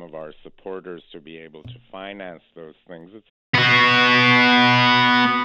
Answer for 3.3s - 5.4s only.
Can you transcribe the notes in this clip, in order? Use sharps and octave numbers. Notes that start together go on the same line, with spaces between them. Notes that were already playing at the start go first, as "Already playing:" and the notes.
B3 F#4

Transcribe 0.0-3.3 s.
of our supporters to be able to finance those things. It's